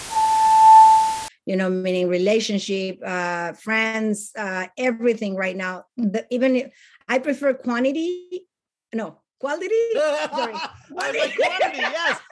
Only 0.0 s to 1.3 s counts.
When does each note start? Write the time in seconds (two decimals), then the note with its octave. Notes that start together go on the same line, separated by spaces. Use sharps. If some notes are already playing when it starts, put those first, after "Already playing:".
0.12 A5